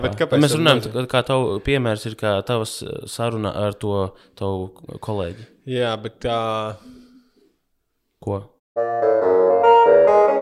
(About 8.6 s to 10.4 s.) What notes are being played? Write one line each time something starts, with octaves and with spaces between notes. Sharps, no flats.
A#2
A2
F#2
A#3
A#4
E2
G#3
C#4